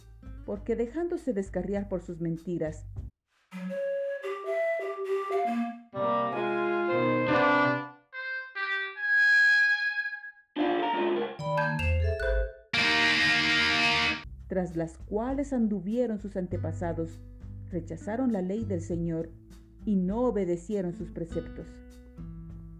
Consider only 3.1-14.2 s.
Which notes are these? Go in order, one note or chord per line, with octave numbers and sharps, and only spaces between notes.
F#3
C#5
G4
E5
G4
G4
F5
A#3
C3 G3 A#3
G#3 F4 G#5
B2 D#3 C5
C3 D4 B4 F5 F#5
C5
G4
G#5
D4 F4 D5 F5
A4 A#5
G#3 C#4 D4 F4 A4
C#2 A#4
D#3 D5 G5 B5
A#3 A5 G6 G#6
E2 C5 E7 F7
G#4 A4 E5
G#1 C5 F#6
A#3 D#4